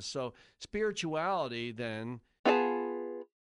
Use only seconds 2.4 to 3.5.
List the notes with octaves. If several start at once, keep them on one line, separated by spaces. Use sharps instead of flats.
B3 F4 G#4 B4 A5